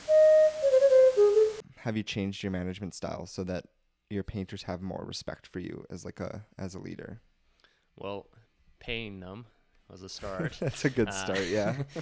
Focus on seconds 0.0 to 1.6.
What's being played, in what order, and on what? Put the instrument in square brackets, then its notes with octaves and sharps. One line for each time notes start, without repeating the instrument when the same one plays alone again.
[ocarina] D#5
C#5
C5
C#5
C5
G#4
A4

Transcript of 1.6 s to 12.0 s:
have you changed your management style so that your painters have more respect for you as like a as a leader Well, paying them was a start. That's a good Uh, start, yeah.